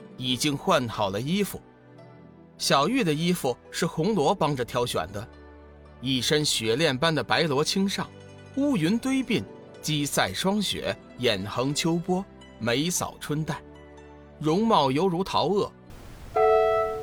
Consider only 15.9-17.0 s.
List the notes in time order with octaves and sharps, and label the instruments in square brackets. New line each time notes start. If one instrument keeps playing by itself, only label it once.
[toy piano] A4 F#5 [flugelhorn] E5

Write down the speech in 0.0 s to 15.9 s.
已经换好了衣服。小玉的衣服是红罗帮着挑选的，一身雪恋般的白罗青上，乌云堆鬓。肌赛霜雪，眼横秋波，眉扫春黛，容貌犹如桃萼，